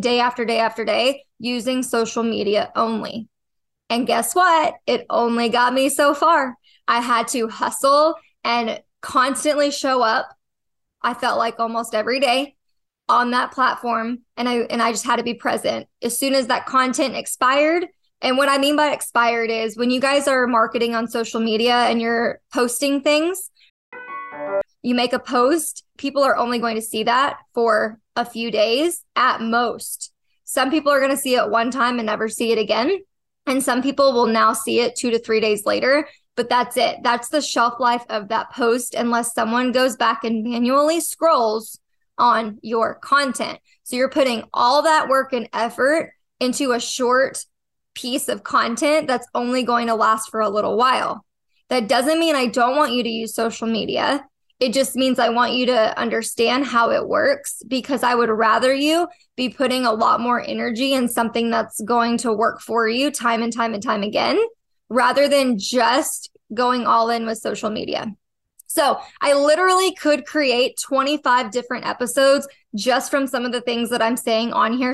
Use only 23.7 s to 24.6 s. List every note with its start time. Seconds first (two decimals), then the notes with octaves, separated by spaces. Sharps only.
23.92 B4
24.08 C#6
24.32 D3
24.46 G3